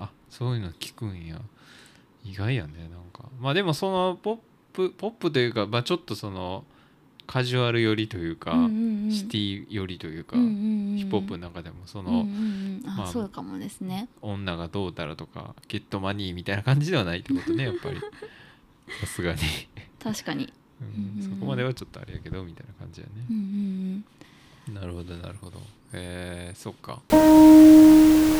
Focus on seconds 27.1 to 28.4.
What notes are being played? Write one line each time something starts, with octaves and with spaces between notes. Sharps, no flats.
D#4